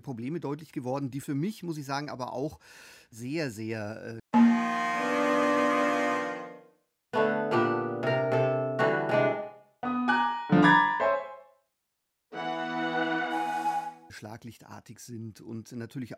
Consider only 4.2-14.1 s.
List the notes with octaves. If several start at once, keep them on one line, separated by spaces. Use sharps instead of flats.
D#3 F3 A#3
B3 D4
D3 A3 B3
A#2 B3 D4 G4
C3 A#4
C3 A4
D3 E3 G3 F#4
C3 G#3 D4
B3 D#6
G#5 A#5 D6 F#6
D3 F3
A#5 B5 D6 G#6 A6 B6
C5 C#5 E5 G#5
E3 B3 F#5
G#5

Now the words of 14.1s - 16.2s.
schlaglichtartig sind und natürlich